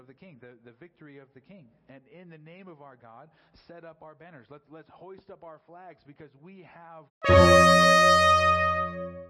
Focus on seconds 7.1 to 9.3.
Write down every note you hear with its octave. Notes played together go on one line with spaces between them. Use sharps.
F2 C#5 D#5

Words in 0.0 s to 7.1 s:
of the king, the, the victory of the king. And in the name of our God, set up our banners. Let's, let's hoist up our flags because we have